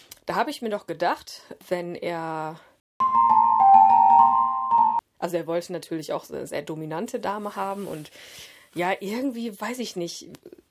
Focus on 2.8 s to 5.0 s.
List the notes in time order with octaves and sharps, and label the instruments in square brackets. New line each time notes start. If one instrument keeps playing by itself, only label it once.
[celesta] C6
A#5
A5
G5
A5
A#5
A#5
C6
A#5
A5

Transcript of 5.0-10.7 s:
also er wollte natürlich auch eine sehr dominante Dame haben und ja, irgendwie weiß ich nicht,